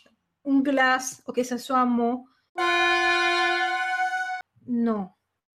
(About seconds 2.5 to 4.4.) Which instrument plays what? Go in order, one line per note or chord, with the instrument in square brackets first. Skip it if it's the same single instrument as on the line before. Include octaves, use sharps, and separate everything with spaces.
[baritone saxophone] F4 [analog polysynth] F#5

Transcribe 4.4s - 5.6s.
non.